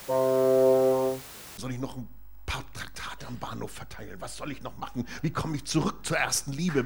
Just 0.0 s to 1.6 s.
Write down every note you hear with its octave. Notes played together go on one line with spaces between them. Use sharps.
C3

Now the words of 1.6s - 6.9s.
Soll ich noch ein paar Traktate am Bahnhof verteilen? Was soll ich noch machen? Wie komme ich zurück zur ersten Liebe?